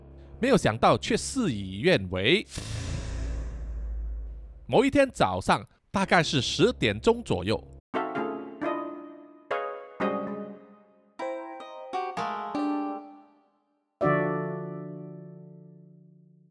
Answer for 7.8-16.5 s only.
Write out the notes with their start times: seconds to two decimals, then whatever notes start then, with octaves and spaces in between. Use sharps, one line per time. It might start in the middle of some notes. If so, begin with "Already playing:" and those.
7.94 C4 D#4 F#4 A4 E5 F5
8.15 A3 C#4 F4 G#4 F5
8.62 D4 E4 F4 D#5
9.51 G#4 B4 C#5 D#5 F5
10.00 G3 G#3 C#4 F#4 C5 D#5
10.27 G#3
11.19 E4 C5 G5 A#5
11.60 D#5
11.93 F#4 G4
12.17 G#3 A3 A#4 F5
12.55 D4 G4 D5
14.01 D3 F3 D4 F#4 D5 E5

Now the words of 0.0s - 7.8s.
没有想到却事与愿违。某一天早上，大概是十点钟左右，